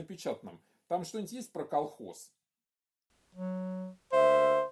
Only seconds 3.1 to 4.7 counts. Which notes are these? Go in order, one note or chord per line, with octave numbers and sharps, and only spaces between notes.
F#3
D2 A#3 C5 E5